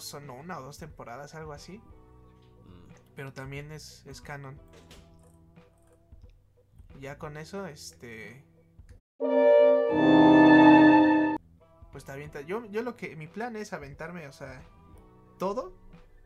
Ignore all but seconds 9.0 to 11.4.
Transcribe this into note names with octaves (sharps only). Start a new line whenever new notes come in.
C4 A#4 D5
E2 G2 C3 D#4 A5